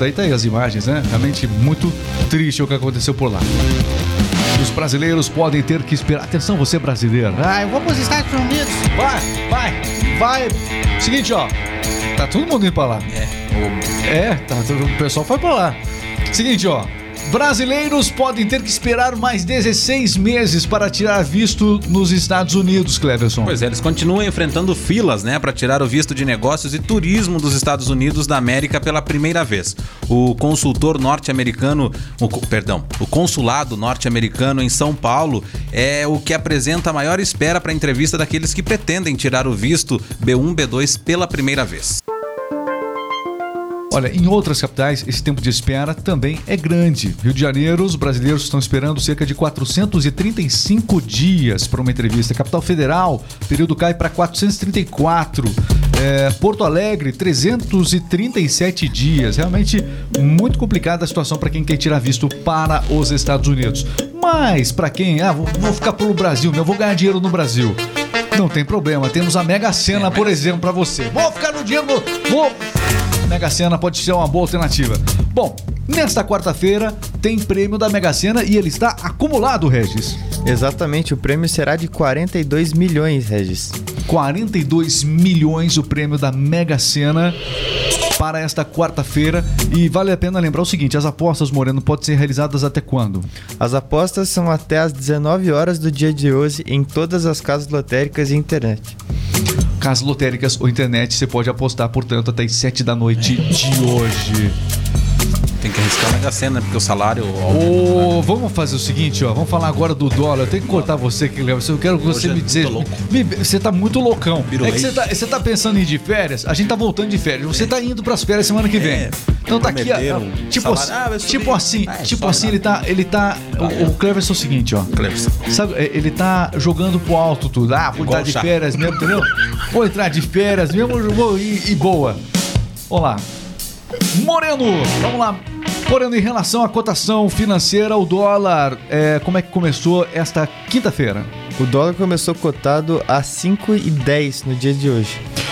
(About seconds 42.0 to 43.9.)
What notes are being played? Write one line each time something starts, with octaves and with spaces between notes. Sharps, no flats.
A4
D5
C5
D4
C5
A4
C6
C6
F4
F5
F4
F4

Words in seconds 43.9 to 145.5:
Olha, em outras capitais, esse tempo de espera também é grande. Rio de Janeiro, os brasileiros estão esperando cerca de 435 dias para uma entrevista. Capital Federal, período cai para 434. É, Porto Alegre, 337 dias. Realmente muito complicada a situação para quem quer tirar visto para os Estados Unidos. Mas para quem, ah, vou, vou ficar pelo Brasil, eu vou ganhar dinheiro no Brasil. Não tem problema, temos a Mega Sena, por exemplo, para você. Vou ficar no dinheiro, vou Mega Sena pode ser uma boa alternativa. Bom, nesta quarta-feira tem prêmio da Mega Sena e ele está acumulado, Regis. Exatamente, o prêmio será de 42 milhões, Regis. 42 milhões o prêmio da Mega Sena para esta quarta-feira. E vale a pena lembrar o seguinte: as apostas, Moreno, podem ser realizadas até quando? As apostas são até às 19 horas do dia de hoje em todas as casas lotéricas e internet. Casas lotéricas ou internet, você pode apostar, portanto, até as 7 da noite de hoje. Tem que arriscar a Mega Sena, porque o salário... Ô, vamos fazer o seguinte, ó. Vamos falar agora do dólar. Eu tenho que cortar você aqui, Léo. Eu quero que você Hoje é me dizer. louco. me- você tá muito loucão. É você tá, você tá pensando em ir de férias? A gente tá voltando de férias. Você tá indo pras férias semana que vem. É, então tá aqui, ó. Tipo, salário. Ah, vai subir. tipo assim, Ah, é tipo assim, ele tá. Ele tá. O, o Cleverson é o seguinte, ó. Cleverson. Sabe, é, ele tá jogando pro alto tudo. Ah, vou Igual entrar de férias mesmo, entendeu? Vou entrar de férias mesmo, vou ir e boa. Olá. Moreno, vamos lá. Moreno, em relação à cotação financeira, o dólar, é, como é que começou esta quinta-feira? O dólar começou cotado a 5,10 no dia de hoje.